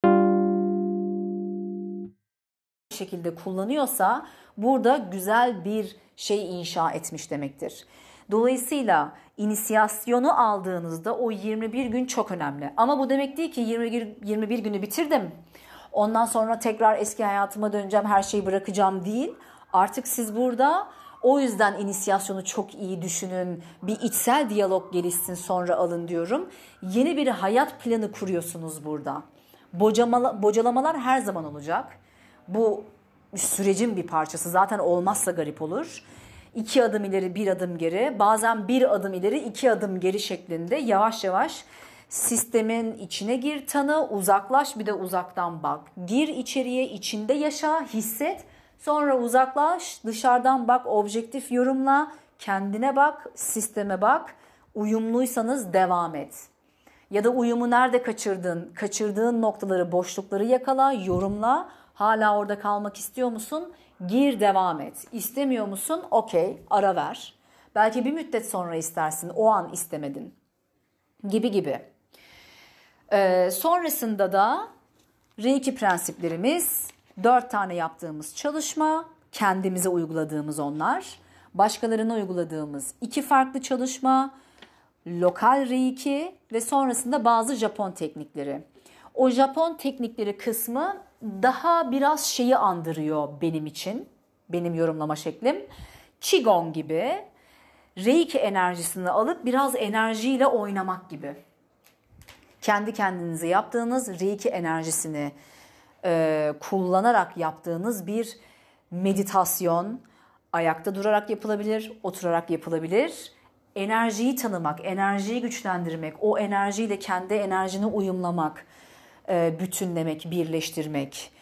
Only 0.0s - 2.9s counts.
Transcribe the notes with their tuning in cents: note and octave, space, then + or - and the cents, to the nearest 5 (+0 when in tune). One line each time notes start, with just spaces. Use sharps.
G3 +0 D4 +0 F4 +0